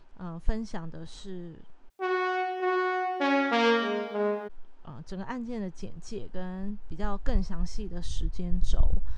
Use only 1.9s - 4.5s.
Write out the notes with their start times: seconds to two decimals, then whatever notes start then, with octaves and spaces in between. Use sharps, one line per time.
2.01 F#4
2.61 F#4
3.20 C#4
3.51 A#3
3.82 G#3
4.11 G#3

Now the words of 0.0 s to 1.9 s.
呃分享的是